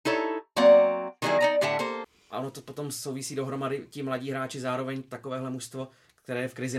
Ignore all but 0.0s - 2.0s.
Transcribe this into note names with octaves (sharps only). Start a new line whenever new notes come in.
D#4 E4 A4 C#5
F#3 A#3 C4 D5 F#5
D#3 F#3 G3 C#4 E4 G#4
D#4 D5 A#5
A2 D3 G4 E5 F#5 A5
A#3 A4 C5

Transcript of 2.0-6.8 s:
a ono to potom souvisí dohromady ti mladí hráči zároveň takovéhle mužstvo, které v krizi